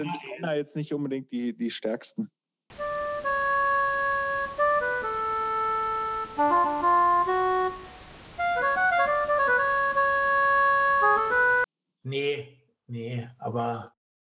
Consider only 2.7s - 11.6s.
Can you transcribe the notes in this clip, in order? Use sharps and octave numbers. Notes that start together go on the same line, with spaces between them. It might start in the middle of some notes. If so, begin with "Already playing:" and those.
D5
C#5
D5
B4
A4
D4
F4
D4
F4
F#4
F5
B4
C#5
F#5
F5
C#5
D5
D5
C#5
B4
C#5
C#5
G#4
A4
B4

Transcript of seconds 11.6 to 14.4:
Nee, nee, aber